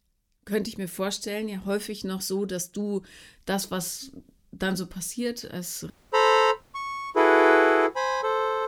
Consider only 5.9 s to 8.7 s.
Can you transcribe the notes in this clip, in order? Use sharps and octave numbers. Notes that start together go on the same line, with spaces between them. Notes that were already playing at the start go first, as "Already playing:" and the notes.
A4 C5 A#5 B5
C#6
E4 F#4 G#4 A4 B4
C5 G#5 B5
A4 C5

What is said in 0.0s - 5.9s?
könnte ich mir vorstellen, ja häufig noch so, dass du das, was dann so passiert als